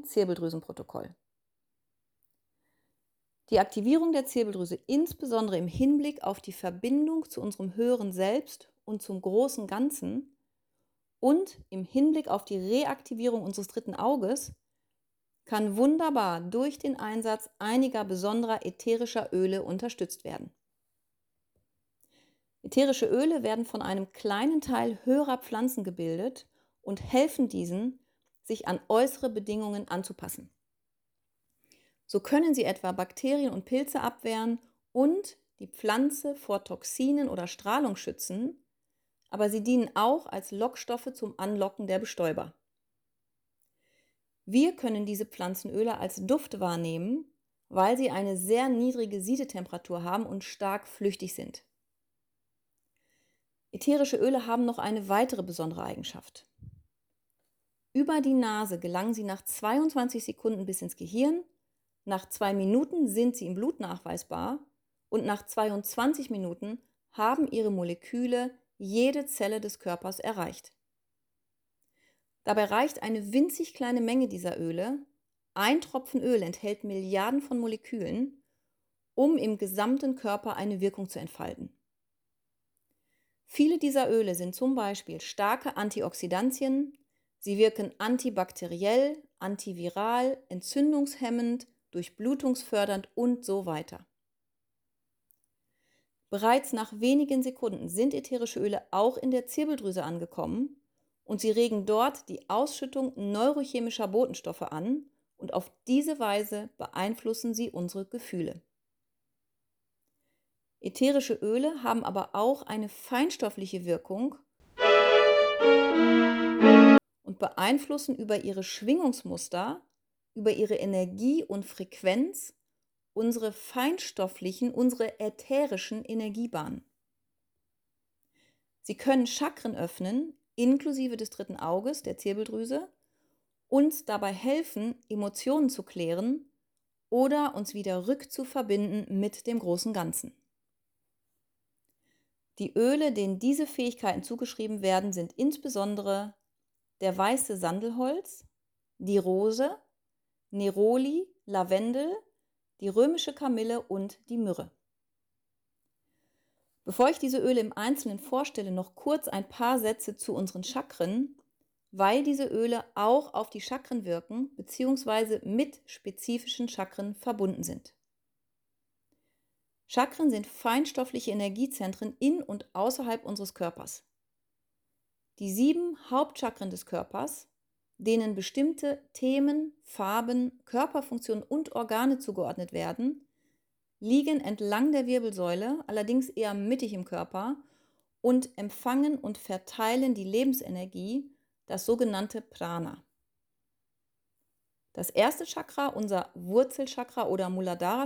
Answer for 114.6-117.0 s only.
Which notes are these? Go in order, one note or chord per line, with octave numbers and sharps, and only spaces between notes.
G#4 B4 D5 E5
D5
C#4 A#4
A#3 E4
A3 A#3 C#4 D#5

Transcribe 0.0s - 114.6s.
Zirbeldrüsenprotokoll. Die Aktivierung der Zirbeldrüse insbesondere im Hinblick auf die Verbindung zu unserem höheren Selbst und zum großen Ganzen und im Hinblick auf die Reaktivierung unseres dritten Auges kann wunderbar durch den Einsatz einiger besonderer ätherischer Öle unterstützt werden. Ätherische Öle werden von einem kleinen Teil höherer Pflanzen gebildet und helfen diesen, sich an äußere Bedingungen anzupassen. So können sie etwa Bakterien und Pilze abwehren und die Pflanze vor Toxinen oder Strahlung schützen, aber sie dienen auch als Lockstoffe zum Anlocken der Bestäuber. Wir können diese Pflanzenöle als Duft wahrnehmen, weil sie eine sehr niedrige Siedetemperatur haben und stark flüchtig sind. Ätherische Öle haben noch eine weitere besondere Eigenschaft. Über die Nase gelangen sie nach 22 Sekunden bis ins Gehirn, nach zwei Minuten sind sie im Blut nachweisbar und nach 22 Minuten haben ihre Moleküle jede Zelle des Körpers erreicht. Dabei reicht eine winzig kleine Menge dieser Öle, ein Tropfen Öl enthält Milliarden von Molekülen, um im gesamten Körper eine Wirkung zu entfalten. Viele dieser Öle sind zum Beispiel starke Antioxidantien, Sie wirken antibakteriell, antiviral, entzündungshemmend, durchblutungsfördernd und so weiter. Bereits nach wenigen Sekunden sind ätherische Öle auch in der Zirbeldrüse angekommen und sie regen dort die Ausschüttung neurochemischer Botenstoffe an und auf diese Weise beeinflussen sie unsere Gefühle. Ätherische Öle haben aber auch eine feinstoffliche Wirkung